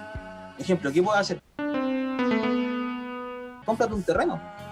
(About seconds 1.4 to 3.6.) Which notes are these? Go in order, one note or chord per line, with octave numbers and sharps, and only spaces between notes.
D4
C4
B3
A3
B3